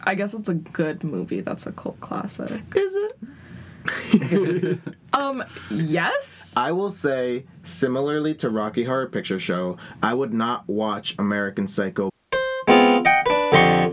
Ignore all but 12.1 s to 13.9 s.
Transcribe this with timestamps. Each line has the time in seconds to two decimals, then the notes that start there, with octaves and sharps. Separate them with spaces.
12.33 C5
12.68 G#3 B3 C4 F4
13.05 D#5 F#5 G5
13.26 D4 B4
13.52 F2 D3 G4 D#5 C6 C#6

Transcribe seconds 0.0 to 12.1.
I guess it's a good movie. That's a cult classic. Is it? Um, yes. I will say, similarly to Rocky Horror Picture Show, I would not watch American Psycho